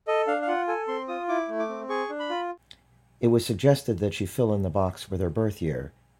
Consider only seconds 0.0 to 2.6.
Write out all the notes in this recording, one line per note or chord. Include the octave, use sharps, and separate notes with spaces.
A4 D#5
D4 F5
F5
F4 F#5
A4 G#5
C4 C6
F4 D#6
E4 D6
A3
D6
C4
G#4 C#6
D4
B5
F4